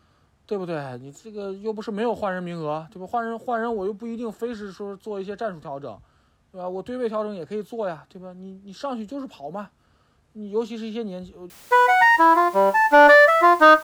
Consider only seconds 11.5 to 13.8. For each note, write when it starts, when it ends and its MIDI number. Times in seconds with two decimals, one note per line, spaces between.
11.72 11.86 71
11.88 12.01 78
12.01 12.15 82
12.19 12.33 64
12.36 12.48 65
12.54 12.69 55
12.74 12.86 81
12.92 13.07 62
13.08 13.25 74
13.28 13.41 76
13.42 13.53 65
13.61 13.73 63